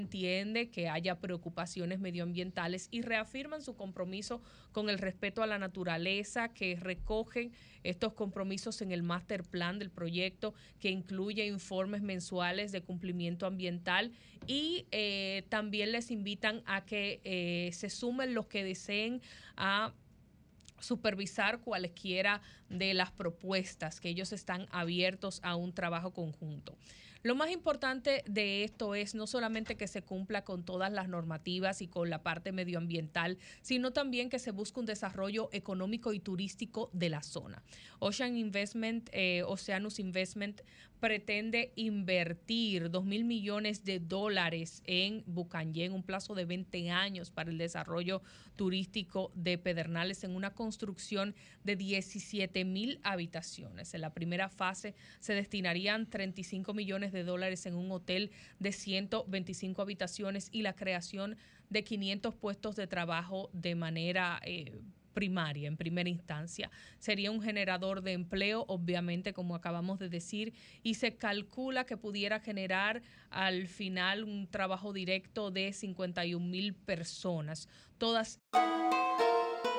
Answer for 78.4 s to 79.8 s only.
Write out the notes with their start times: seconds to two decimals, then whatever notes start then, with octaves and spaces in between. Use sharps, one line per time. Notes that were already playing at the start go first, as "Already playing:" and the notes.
78.53 E4 C#5 F#5 D#6
78.91 C5
79.18 F4 A#4 E5 F5
79.64 B4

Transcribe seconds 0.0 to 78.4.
entiende que haya preocupaciones medioambientales y reafirman su compromiso con el respeto a la naturaleza que recogen estos compromisos en el master plan del proyecto que incluye informes mensuales de cumplimiento ambiental y eh, también les invitan a que eh, se sumen los que deseen a supervisar cualesquiera de las propuestas, que ellos están abiertos a un trabajo conjunto. Lo más importante de esto es no solamente que se cumpla con todas las normativas y con la parte medioambiental, sino también que se busque un desarrollo económico y turístico de la zona. Ocean Investment, eh, Oceanus Investment pretende invertir 2 mil millones de dólares en Bucanyé en un plazo de 20 años para el desarrollo turístico de Pedernales en una construcción de 17 mil habitaciones. En la primera fase se destinarían 35 millones de dólares en un hotel de 125 habitaciones y la creación de 500 puestos de trabajo de manera eh, primaria, en primera instancia. Sería un generador de empleo, obviamente, como acabamos de decir, y se calcula que pudiera generar al final un trabajo directo de 51 mil personas, todas